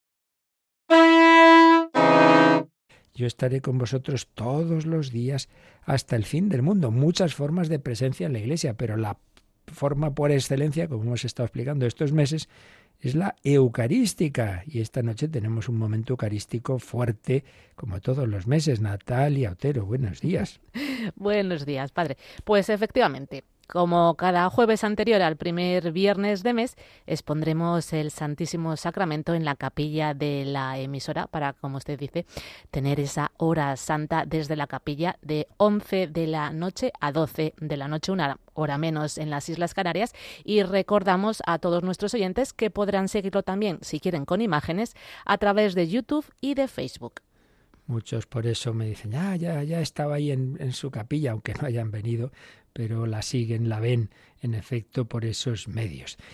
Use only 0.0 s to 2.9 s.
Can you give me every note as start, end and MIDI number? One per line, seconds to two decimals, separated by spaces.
0.91 1.78 64
1.95 2.55 49
1.95 2.55 52
1.95 2.55 60
1.95 2.55 63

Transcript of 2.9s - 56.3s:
Yo estaré con vosotros todos los días hasta el fin del mundo. Muchas formas de presencia en la iglesia, pero la forma por excelencia, como hemos estado explicando estos meses, es la eucarística. Y esta noche tenemos un momento eucarístico fuerte, como todos los meses. Natalia Otero, buenos días. buenos días, padre. Pues efectivamente, como cada jueves anterior al primer viernes de mes, expondremos el Santísimo Sacramento en la capilla de la emisora para, como usted dice, tener esa hora santa desde la capilla de 11 de la noche a 12 de la noche, una hora menos en las Islas Canarias. Y recordamos a todos nuestros oyentes que podrán seguirlo también, si quieren, con imágenes, a través de YouTube y de Facebook. Muchos por eso me dicen, ya, ya, ya estaba ahí en, su capilla, aunque no hayan venido, pero la siguen, la ven, en efecto, por esos medios.